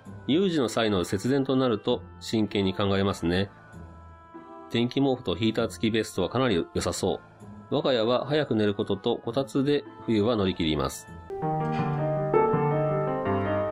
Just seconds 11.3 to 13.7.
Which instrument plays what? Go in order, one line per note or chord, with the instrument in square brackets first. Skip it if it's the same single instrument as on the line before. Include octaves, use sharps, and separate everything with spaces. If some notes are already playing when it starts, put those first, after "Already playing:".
Already playing: [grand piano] G4
[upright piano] D#3
A#3
D3
D#4
G3
[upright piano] A#3 [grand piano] A4
[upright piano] D3
D#4
G3
C4
G2
D#4